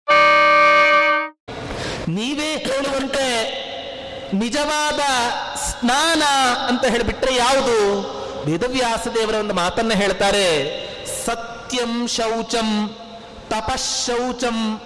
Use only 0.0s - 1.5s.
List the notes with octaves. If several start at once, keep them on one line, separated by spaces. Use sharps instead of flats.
D#4 D5